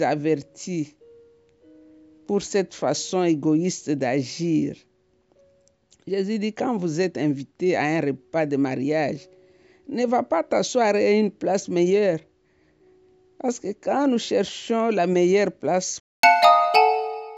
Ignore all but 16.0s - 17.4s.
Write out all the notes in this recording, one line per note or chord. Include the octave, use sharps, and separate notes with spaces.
F5 A5 F#6 C#7 F7
D#5 F5 G#5 A#5 D#6
A4 F#5 G#5 A5